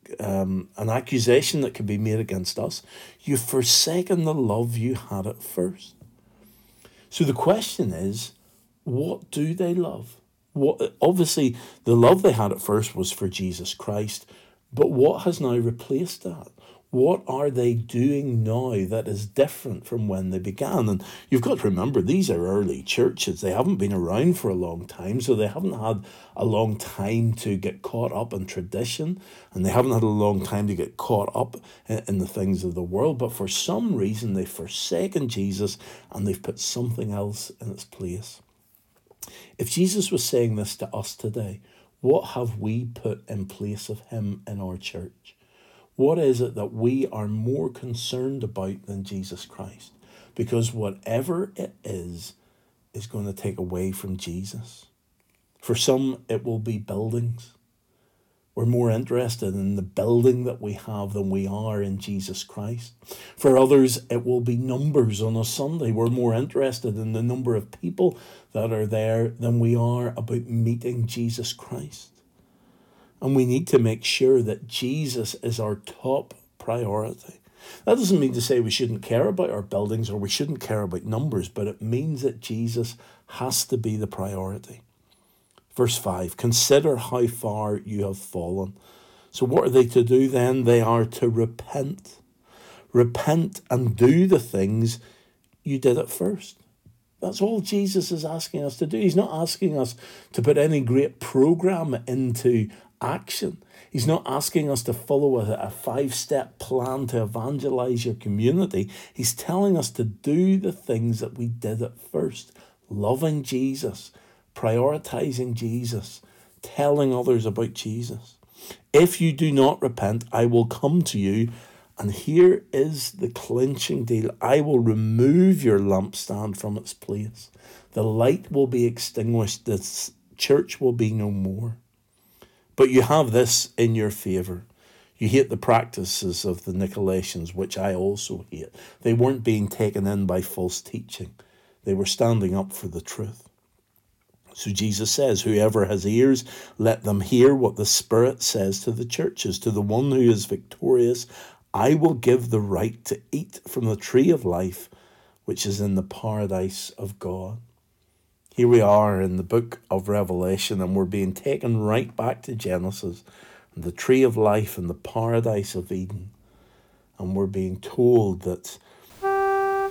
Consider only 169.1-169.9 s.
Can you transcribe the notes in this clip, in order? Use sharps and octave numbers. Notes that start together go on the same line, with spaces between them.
G4